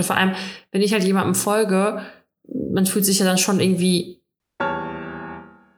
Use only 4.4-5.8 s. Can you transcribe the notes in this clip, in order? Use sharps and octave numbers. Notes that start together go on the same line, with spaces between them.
D#1 E2 C#5 A5 F6